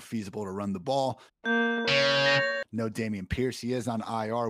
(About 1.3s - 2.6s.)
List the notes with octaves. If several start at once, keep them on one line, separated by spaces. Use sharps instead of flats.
A#3 G6
C#3 C#5
A#6 F7